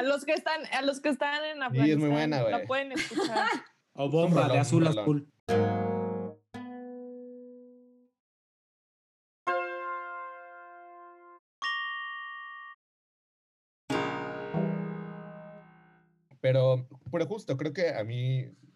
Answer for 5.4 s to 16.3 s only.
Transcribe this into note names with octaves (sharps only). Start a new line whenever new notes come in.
G#2 F#3 A#3
B3
F4 C5 F5
C#6 D6 A#6 F7 G7
A#1 C#3 G#3 A#4
E3 G3